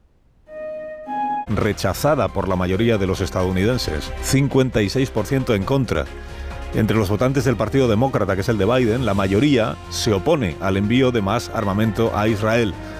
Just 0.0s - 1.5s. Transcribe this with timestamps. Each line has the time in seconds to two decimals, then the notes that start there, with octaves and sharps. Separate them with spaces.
0.49 D#5
1.05 C4 G#5